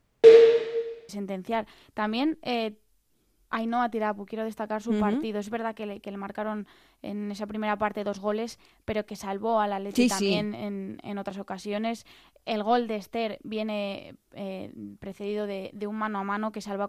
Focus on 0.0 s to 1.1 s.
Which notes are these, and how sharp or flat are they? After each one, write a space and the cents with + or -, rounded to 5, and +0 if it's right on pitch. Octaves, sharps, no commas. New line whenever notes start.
A#4 -25